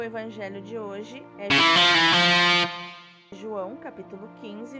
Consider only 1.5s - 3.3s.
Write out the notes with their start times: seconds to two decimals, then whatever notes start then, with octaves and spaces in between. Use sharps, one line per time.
1.51 C#3
1.58 E3
1.76 F3
1.95 E3
2.13 F3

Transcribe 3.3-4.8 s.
João, capítulo 15,